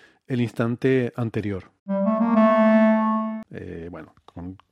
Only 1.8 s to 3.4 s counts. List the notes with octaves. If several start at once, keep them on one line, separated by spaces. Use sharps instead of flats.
G3
A3
A#3
A3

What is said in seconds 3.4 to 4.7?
Eh, bueno,